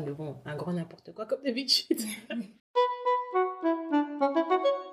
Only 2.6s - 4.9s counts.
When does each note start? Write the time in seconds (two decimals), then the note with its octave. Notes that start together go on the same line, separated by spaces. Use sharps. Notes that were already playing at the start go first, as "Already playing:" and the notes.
2.76 B4
3.06 B4
3.34 F#4
3.64 E4
3.92 D4
4.21 C#4
4.36 E4
4.50 F#4
4.64 C#5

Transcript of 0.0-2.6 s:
Mais bon un grand n'importe quoi comme d'habitude